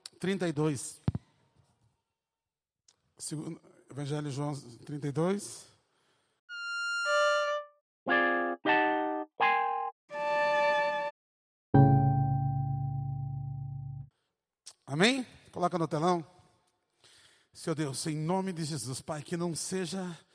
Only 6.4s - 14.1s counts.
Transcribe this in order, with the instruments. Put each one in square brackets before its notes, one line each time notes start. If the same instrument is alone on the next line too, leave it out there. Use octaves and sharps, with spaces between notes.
[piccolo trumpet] F6
[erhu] D5
[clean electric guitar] C4 F4 G#4 D5
D#4 G4 D#5 F5 F#5 A5
A#4 G5 G#5 B5 C6
[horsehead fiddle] D5 A5
[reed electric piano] C2 A2 C#3 G5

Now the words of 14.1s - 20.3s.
Amém? Coloca no telão. Senhor Deus, em nome de Jesus, Pai, que não seja